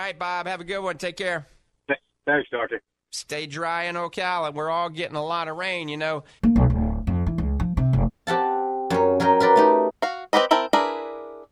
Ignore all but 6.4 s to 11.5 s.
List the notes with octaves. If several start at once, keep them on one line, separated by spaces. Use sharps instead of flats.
A#3
B1
D1
F2
E3
C#2
F3
C3
F1
C4 G4 F#5 A5
F#2 C#4
F#3 A#4 D#5 G5
A#4 B4 D5 G5
A3 D#4 G4
F#4 F5
C4 C#4 G4 B4 D#5
C4 E4 A#4 G5 A5
D4 E4 G#4 A#4 B4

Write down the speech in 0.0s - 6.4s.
right, Bob. Have a good one. Take care. Thanks, Doctor. stay dry in Ocala. We're all getting a lot of rain. You know,